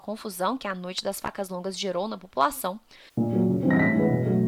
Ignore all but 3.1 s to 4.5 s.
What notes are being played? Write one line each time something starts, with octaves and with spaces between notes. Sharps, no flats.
A#2
F#3 A#3
C#3
E3 G3 C4
A#6
A2 B6
E3 G#3 B3
B2
F#3 A3